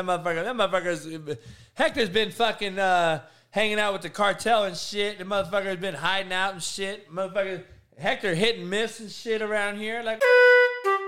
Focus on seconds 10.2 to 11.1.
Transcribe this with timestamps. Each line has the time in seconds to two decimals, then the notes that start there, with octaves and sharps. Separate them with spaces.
10.21 C#5
10.24 B4
10.84 G4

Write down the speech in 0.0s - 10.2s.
motherfucker. That motherfucker's Hector's been fucking uh, hanging out with the cartel and shit. The motherfucker's been hiding out and shit. Motherfucker, Hector hit and miss and shit around here. Like,